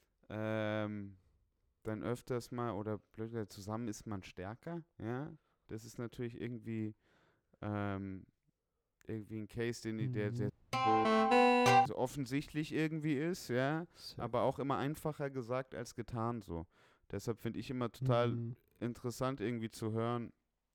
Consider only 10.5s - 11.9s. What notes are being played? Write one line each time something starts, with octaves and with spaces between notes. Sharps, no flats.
C4
A2
A3
B3
G4 B4 C5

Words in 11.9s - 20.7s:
so offensichtlich irgendwie ist, ja, Safe. aber auch immer einfacher gesagt als getan so. Deshalb finde ich immer total Mhm. interessant irgendwie zu hören,